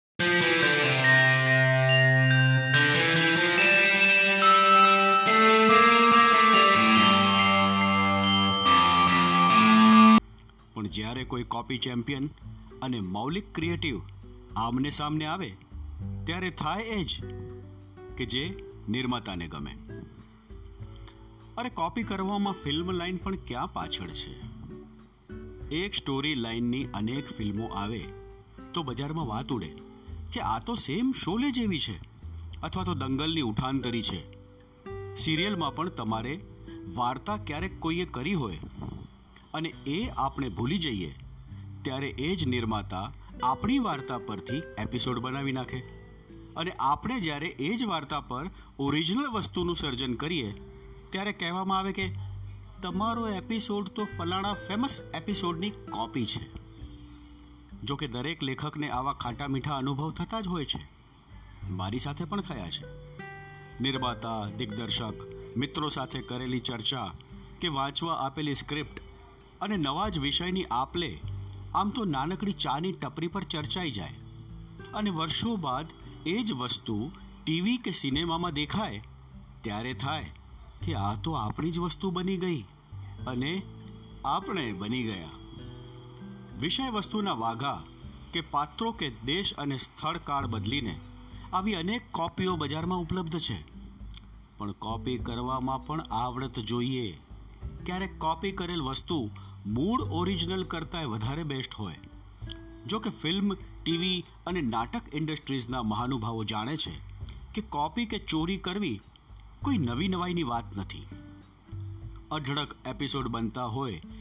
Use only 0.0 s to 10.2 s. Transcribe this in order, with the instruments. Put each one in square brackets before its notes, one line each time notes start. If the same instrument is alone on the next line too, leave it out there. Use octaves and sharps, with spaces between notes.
[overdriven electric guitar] F3 [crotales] G6
[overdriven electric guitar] E3
[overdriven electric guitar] D3 [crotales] G6
[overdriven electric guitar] C3
[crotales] A#6
A#6
F7
G6
[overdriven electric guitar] D3 [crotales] G6
[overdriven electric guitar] E3
[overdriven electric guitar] E3 [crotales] G6
[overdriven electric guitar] F3
[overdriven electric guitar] G3 [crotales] E7
[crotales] E7
E6
E6
[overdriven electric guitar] A3 [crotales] C7
[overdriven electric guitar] A#3 [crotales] D6
[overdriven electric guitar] A#3 [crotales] D6
[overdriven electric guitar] A3
[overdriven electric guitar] G3 [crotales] F7
[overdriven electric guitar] A2
[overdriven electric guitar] G2 [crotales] G7
[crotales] C7
C7
G7
[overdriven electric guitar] F2 [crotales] D6
[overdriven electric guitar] F2 [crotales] D6
[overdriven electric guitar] A2 [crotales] D6
[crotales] D6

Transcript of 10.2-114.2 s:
પણ જ્યારે કોઈ કોપી ચેમ્પિયન અને મૌલિક ક્રિએટિવ આમને સામને આવે, ત્યારે થાય એ જ કે જે નિર્માતાને ગમે. અરે કોપી કરવામાં ફિલ્મ લાઇન પણ ક્યાં પાછળ છે? એક સ્ટોરી લાઇનની અનેક ફિલ્મો આવે, તો બજારમાં વાત ઉડે કે આ તો સેમ શોલે જેવી છે, અથવા તો દંગલની ઉઠાંતરી છે. સિરિયલમાં પણ તમારે વાર્તા ક્યારેક કોઈએ કરી હોય અને એ આપણે ભૂલી જઈએ, ત્યારે એ જ નિર્માતા આપણી વાર્તા પરથી એપિસોડ બનાવી નાખે. અને આપણે જ્યારે એ જ વાર્તા પર ઓરિજિનલ વસ્તુનું સર્જન કરીએ, ત્યારે કહેવામાં આવે કે તમારો એપિસોડ તો ફલાણા ફેમસ એપિસોડની કોપી છે. જો કે દરેક લેખકને આવા ખાટા મીઠા અનુભવ થતા જ હોય છે. મારી સાથે પણ થયા છે. નિર્માતા, દિગ્દર્શક, મિત્રો સાથે કરેલી ચર્ચા કે વાંચવા આપેલી સ્ક્રિપ્ટ અને નવા જ વિષયની આપલે, આમ તો નાનકડી ચાની ટપરી પર ચર્ચાઈ જાય. અને વર્ષો બાદ એ જ વસ્તુ ટીવી કે સિનેમામાં દેખાય, ત્યારે થાય કે આ તો આપણી જ વસ્તુ બની ગઈ અને આપણે બની ગયા. વિષય વસ્તુના વાઘા કે પાત્રો કે દેશ અને સ્થળ કાળ બદલીને આવી અનેક કોપીઓ બજારમાં ઉપલબ્ધ છે. પણ કોપી કરવામાં પણ આવડત જોઈએ. ક્યારેક કોપી કરેલ વસ્તુ મૂળ ઓરિજિનલ કરતાં વધારે બેસ્ટ હોય. જો કે ફિલ્મ, ટીવી અને નાટક ઇન્ડસ્ટ્રીઝના મહાનુભાવો જાણે છે કે કોપી કે ચોરી કરવી કોઈ નવી નવાઈની વાત નથી. અઢળક એપિસોડ બનતા હોય